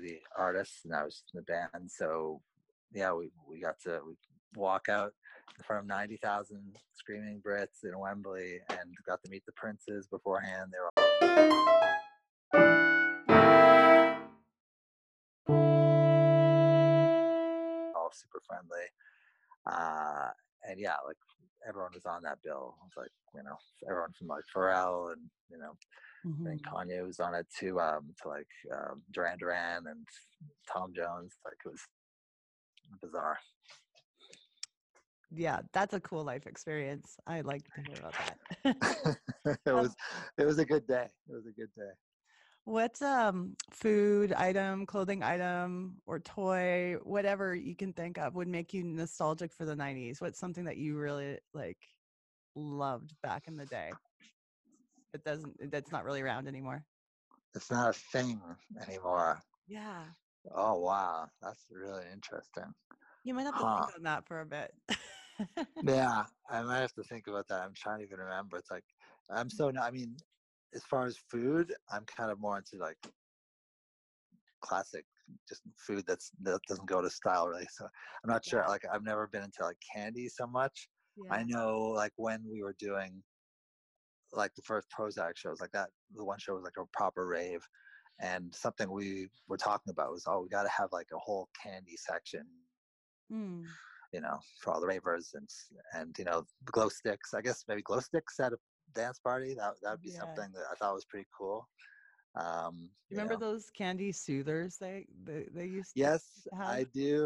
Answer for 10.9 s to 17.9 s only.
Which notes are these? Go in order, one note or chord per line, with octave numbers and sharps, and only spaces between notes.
D5
F4
D#4
C6
E5
G#5
E3 D4 F#5
D#2 A2 A#3 C4 E4
D3 E4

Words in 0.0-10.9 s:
of the artists and i was in the band. So yeah we, we got to we walk out in front of 90000 screaming brits in wembley and got to meet the princes beforehand. They were